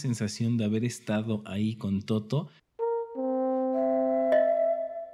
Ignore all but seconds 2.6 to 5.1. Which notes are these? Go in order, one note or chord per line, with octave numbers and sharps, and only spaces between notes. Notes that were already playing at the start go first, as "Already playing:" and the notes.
A#4
C4
E5
D#5